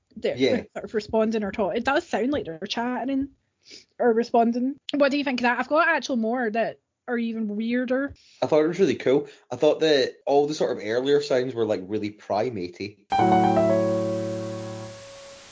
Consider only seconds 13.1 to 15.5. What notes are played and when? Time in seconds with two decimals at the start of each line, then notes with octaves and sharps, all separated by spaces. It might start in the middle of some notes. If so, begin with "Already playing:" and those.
13.12 G5
13.18 A2 F#3 F#5
13.32 F#5
13.44 G5
13.56 E5
13.70 C#5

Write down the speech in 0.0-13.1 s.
that Yeah. sort of responding or talking. It does sound like they're chatting or responding. What do you think of that? I've got actual more that are even weirder. I thought it was really cool. I thought that all the sort of earlier sounds were like really primatey.